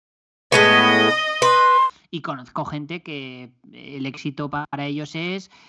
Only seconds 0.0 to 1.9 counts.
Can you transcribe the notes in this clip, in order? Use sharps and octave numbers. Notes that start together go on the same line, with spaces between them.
A2 G#3 B3 D#5
B4 C6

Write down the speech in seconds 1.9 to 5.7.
Y conozco gente que el éxito para ellos es